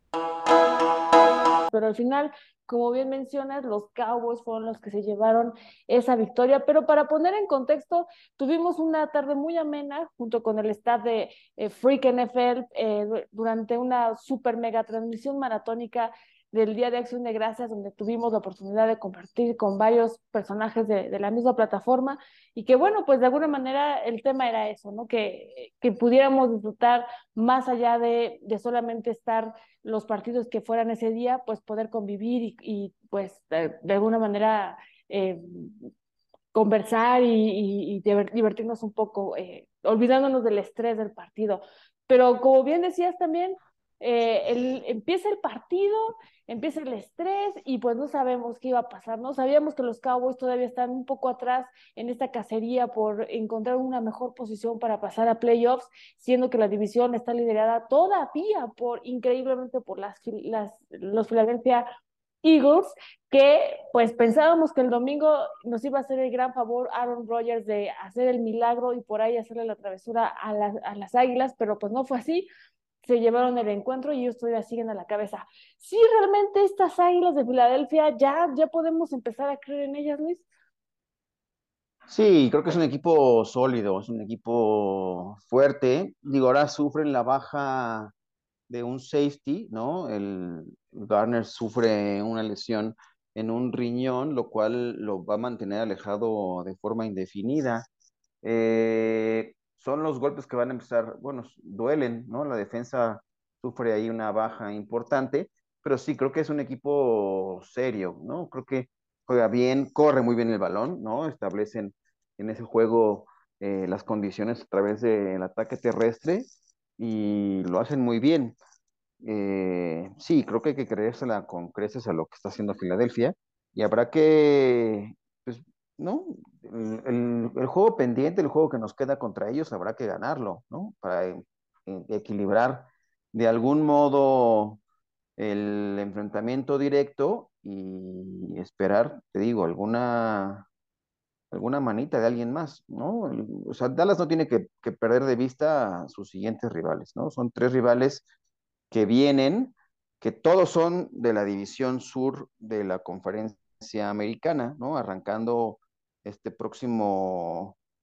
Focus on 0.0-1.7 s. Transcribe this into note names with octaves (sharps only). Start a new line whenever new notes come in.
E3
G#3 B3 E4
E3
G#3 B3 E4
E3